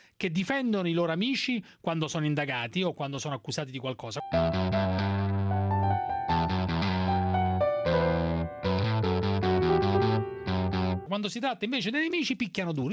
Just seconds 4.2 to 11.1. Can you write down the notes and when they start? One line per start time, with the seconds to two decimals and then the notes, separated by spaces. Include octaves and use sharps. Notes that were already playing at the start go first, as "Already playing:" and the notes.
Already playing: G5
4.33 E2 E5
4.53 F#2
4.72 G2 E5
4.85 F#2
4.98 G2
5.51 F#5
5.71 A5
5.83 G5
5.90 F#5
6.09 G5
6.29 E2 A5
6.49 F#2
6.69 E2
6.82 G2
6.88 F#2
7.08 G5
7.34 F#5
7.61 D5
7.86 E2 C5
7.93 B4
8.01 C5
8.64 F#2 B4
8.78 G2
8.84 A2
9.03 F#2 A4
9.23 G2
9.43 F#2 F#4
9.57 E2 F#4
9.69 G4
9.82 G2
9.95 G4
10.02 A2
10.47 F#2
10.73 F#2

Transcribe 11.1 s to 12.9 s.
Quando si tratta invece dei nemici picchiano duro.